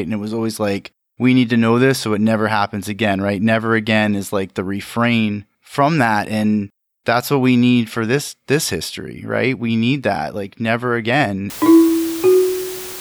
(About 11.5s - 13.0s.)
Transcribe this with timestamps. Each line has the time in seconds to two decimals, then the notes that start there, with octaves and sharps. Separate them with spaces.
11.62 D#4
11.66 E4
12.24 F#4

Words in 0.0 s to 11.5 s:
And it was always like we need to know this so it never happens again, right? Never again is like the refrain from that and that's what we need for this this history, right? We need that, like never again.